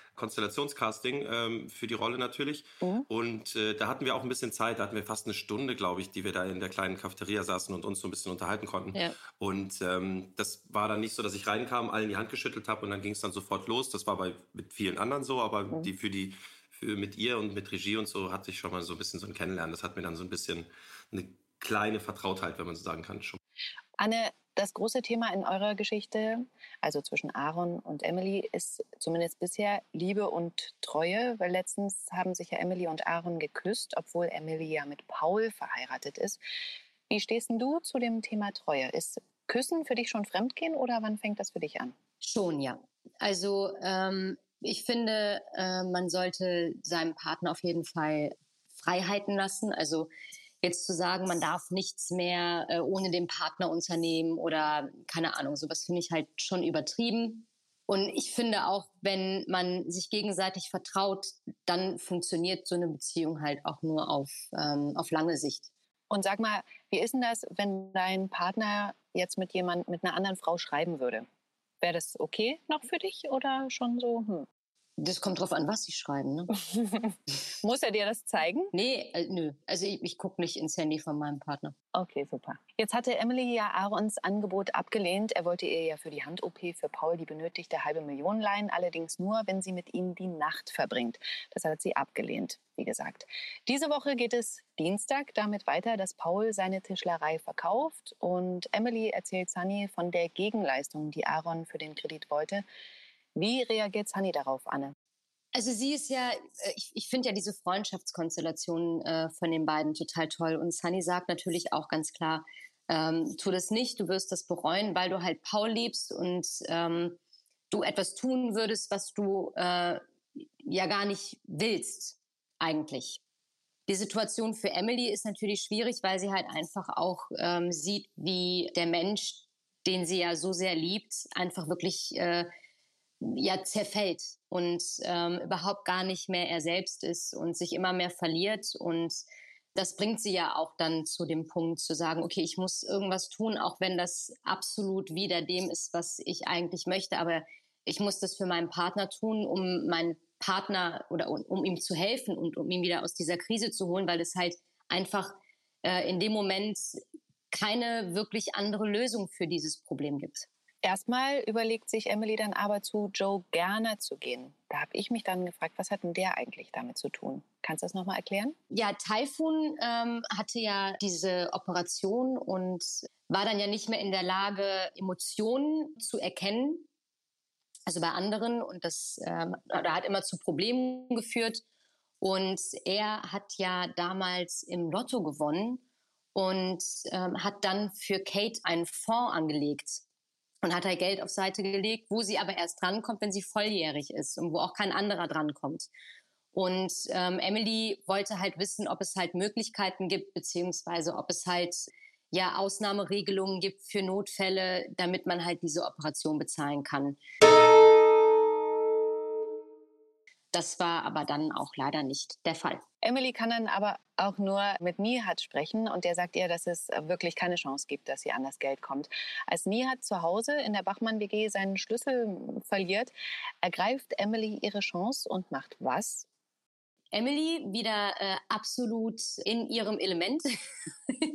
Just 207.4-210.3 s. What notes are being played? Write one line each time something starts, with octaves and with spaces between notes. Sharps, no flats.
D#4 A4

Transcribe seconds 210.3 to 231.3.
Das war aber dann auch leider nicht der Fall. Emily kann dann aber auch nur mit Nihat sprechen und der sagt ihr, dass es wirklich keine Chance gibt, dass sie an das Geld kommt. Als Nihat zu Hause in der Bachmann-WG seinen Schlüssel verliert, ergreift Emily ihre Chance und macht was? Emily wieder äh, absolut in ihrem Element.